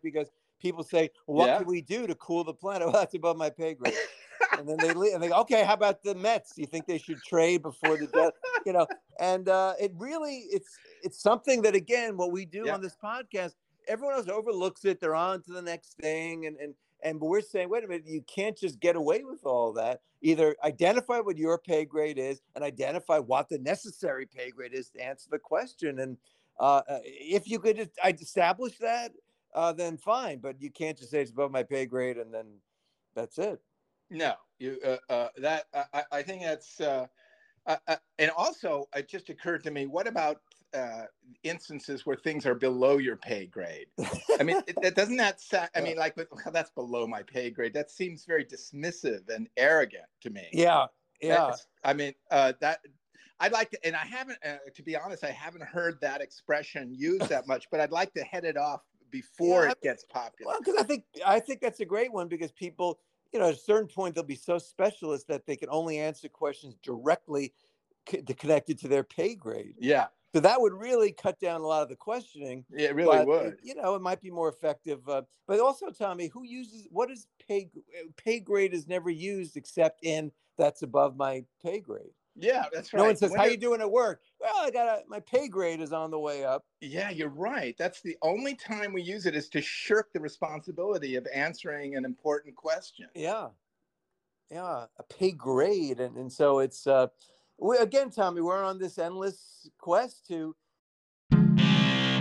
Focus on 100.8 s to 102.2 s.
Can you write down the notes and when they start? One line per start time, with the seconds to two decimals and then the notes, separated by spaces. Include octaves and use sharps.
101.32 D3 F3 G#3
101.58 C3 G3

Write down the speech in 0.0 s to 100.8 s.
because people say, well, "What Yeah. can we do to cool the planet?" Well, that's above my pay grade. and then they leave, and they go, "Okay, how about the Mets? Do you think they should trade before the death?" You know, and uh, it really it's it's something that again, what we do Yeah. on this podcast, everyone else overlooks it. They're on to the next thing, and and and but we're saying, wait a minute, you can't just get away with all that. Either identify what your pay grade is and identify what the necessary pay grade is to answer the question. And uh, uh, if you could just- establish that, uh, then fine. But you can't just say it's above my pay grade and then that's it. No, you uh, uh, that I, I- think that's, uh, and also it just occurred to me, what about uh, instances where things are below your pay grade? I mean, it, it doesn't that sa- I mean, like, well, that's below my pay grade. That seems very dismissive and arrogant to me. Yeah, yeah. That's- I mean, uh, that I'd like to, and I haven't, uh, to be honest, I haven't heard that expression used that much, but I'd like to head it off before Yeah, it gets popular. Well, because I think I think that's a great one because people, you know, at a certain point they'll be so specialist that they can only answer questions directly c- connected to their pay grade. yeah, So that would really cut down a lot of the questioning. Yeah, it really but, would. You know, it might be more effective. Uh, but also, Tommy, who uses what is pay pay grade is never used except in that's above my pay grade. Yeah, that's right. No one says, When "How it- you doing at work?" Well, I got a, my pay grade is on the way up. Yeah, you're right. That's the only time we use it is to shirk the responsibility of answering an important question. Yeah, yeah, a pay grade, and and so it's uh, we, again, Tommy, we're on this endless quest to,